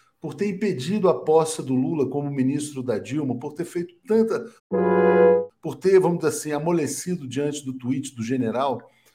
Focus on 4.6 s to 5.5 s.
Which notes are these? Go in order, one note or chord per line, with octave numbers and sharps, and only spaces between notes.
G2 F#3 F4 G#4 B4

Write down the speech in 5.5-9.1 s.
por ter, vamos dizer assim, amolecido diante do tweet do general?